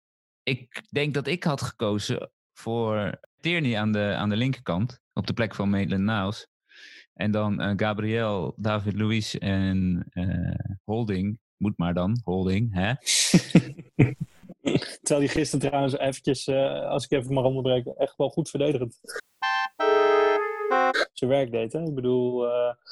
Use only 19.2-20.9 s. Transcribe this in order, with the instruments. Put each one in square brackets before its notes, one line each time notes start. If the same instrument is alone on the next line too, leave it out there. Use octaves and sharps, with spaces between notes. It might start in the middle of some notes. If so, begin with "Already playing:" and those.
[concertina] G5 A5 C6
[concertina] D#4 E5 G5 [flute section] G#4 A4
[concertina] C4 F#4 C5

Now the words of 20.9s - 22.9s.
zijn werk deed. Hè? Ik bedoel, uh,